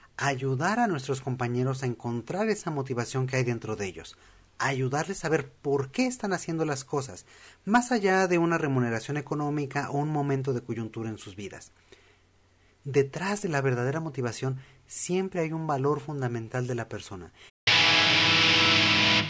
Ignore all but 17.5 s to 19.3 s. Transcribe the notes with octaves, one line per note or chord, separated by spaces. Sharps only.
G#2 E3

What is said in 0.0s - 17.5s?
ayudar a nuestros compañeros a encontrar esa motivación que hay dentro de ellos, ayudarles a ver por qué están haciendo las cosas, más allá de una remuneración económica o un momento de coyuntura en sus vidas. Detrás de la verdadera motivación siempre hay un valor fundamental de la persona